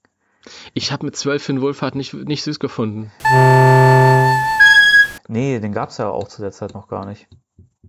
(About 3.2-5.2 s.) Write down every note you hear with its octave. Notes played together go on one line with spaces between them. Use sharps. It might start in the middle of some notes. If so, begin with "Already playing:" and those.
C3 A5
G#6